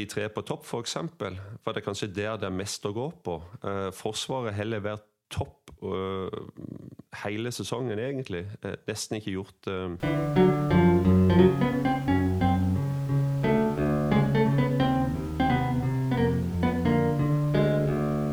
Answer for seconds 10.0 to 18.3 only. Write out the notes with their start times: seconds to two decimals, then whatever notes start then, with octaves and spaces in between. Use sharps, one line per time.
10.03 D3 E3
10.36 D3 F#3
10.70 F#2 F3
11.05 F#2
11.30 F3
11.38 C#3 F#3
11.61 B3
11.73 C#3
11.85 C4
12.08 F#2 C#4
12.41 F#2 C4
12.76 C#3
13.09 C#3
13.43 D2 A3
13.78 D2
14.12 C#3 G#3
14.35 A3
14.46 C#3
14.58 B3
14.80 D#2 C4
15.14 D#2
15.40 C4
15.49 C3 B3
15.83 C3
16.11 B3
16.16 F2 A#3
16.51 F2
16.63 B3
16.85 D3 A#3
17.19 D3
17.54 D2 G#3
17.88 D2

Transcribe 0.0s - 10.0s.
de tre på topp, f.eks. For, det er kanskje der det er mest å gå på. Eh, Forsvaret har vært topp eh, hele sesongen, egentlig. Nesten ikke gjort